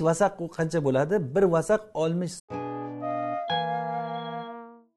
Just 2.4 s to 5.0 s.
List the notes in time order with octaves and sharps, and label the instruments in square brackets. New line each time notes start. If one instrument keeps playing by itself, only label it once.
[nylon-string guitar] B2 D4 G#5 [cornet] G#4
[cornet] D#5 [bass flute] F5
[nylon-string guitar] E3 [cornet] A#3 [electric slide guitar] G#5